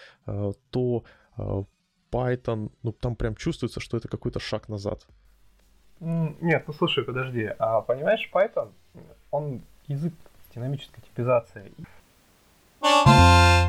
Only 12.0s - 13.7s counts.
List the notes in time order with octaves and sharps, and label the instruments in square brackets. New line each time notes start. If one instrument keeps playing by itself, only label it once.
[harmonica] C#4 D4
[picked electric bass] C#3 A3 A#3 [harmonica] F4 C5 A5
[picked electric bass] F2 C4